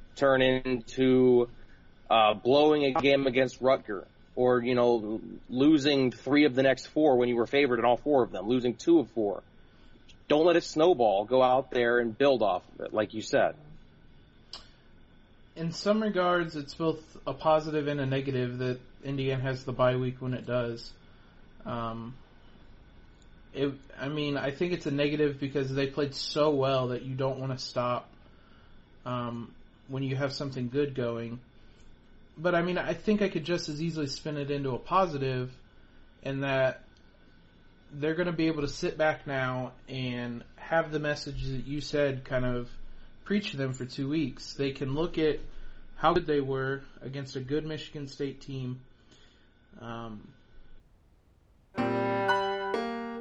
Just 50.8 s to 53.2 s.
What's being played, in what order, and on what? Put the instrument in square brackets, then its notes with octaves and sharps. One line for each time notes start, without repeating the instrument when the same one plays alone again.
[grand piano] A#2 C4 [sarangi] G3
[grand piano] B5 F#6
A#3